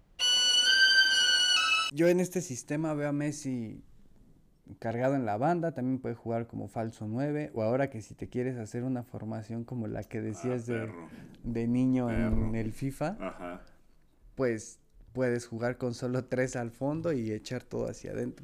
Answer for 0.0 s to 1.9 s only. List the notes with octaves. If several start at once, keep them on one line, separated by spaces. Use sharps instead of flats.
F#6
G6
F#6
E6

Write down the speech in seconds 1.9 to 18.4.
yo en este sistema veo a Messi cargado en la banda, también puede jugar como falso 9, o ahora que si te quieres hacer una formación como la que decías Ah, de, de niño en Perro. el FIFA, Ajá. pues puedes jugar con solo tres al fondo y echar todo hacia adentro.